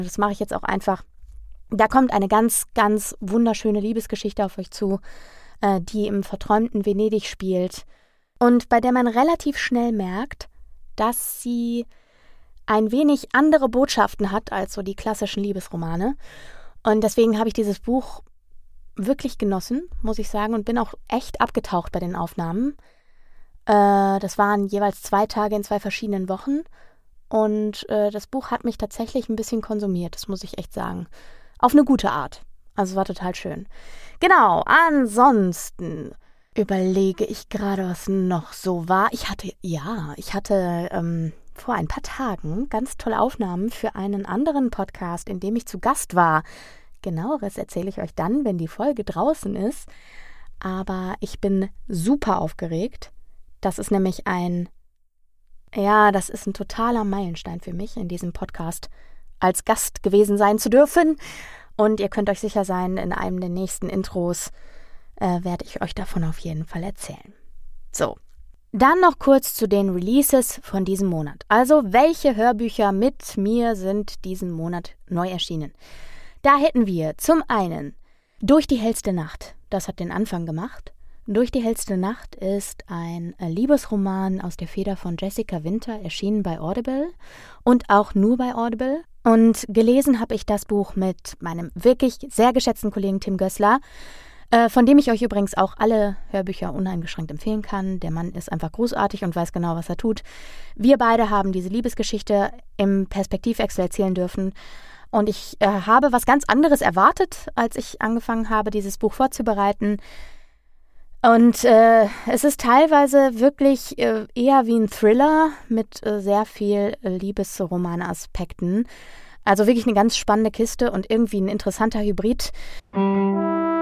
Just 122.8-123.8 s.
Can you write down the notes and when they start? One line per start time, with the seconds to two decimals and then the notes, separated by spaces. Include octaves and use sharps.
122.93 G3
123.34 E4